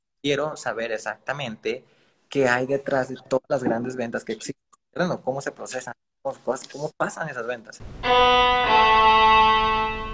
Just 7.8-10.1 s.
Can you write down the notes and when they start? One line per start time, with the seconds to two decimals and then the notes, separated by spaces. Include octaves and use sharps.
8.03 B3
8.66 A3